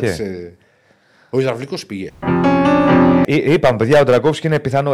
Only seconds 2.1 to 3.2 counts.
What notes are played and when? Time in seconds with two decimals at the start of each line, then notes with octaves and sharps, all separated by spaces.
2.23 F2 C3 F3
2.44 C#4
2.65 D4
2.88 F2 C3 F3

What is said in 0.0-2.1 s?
πάτησε- Ο υδραυλικό πήγε.